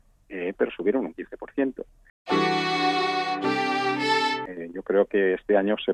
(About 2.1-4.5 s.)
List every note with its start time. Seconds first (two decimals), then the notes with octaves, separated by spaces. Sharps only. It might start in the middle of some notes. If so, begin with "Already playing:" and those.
2.29 E3 G3 D4 F#4 A4
3.42 C3 G3 D4 G4 A4
4.00 A4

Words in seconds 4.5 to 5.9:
yo creo que este año se